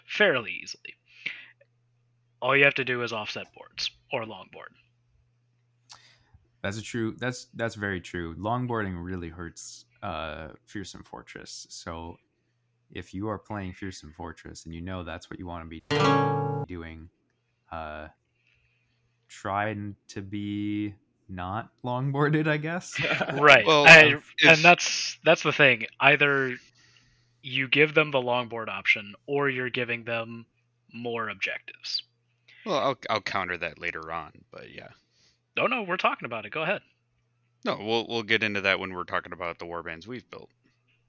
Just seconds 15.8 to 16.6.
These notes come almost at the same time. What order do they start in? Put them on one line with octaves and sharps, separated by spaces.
D3 A#2 G3 C#4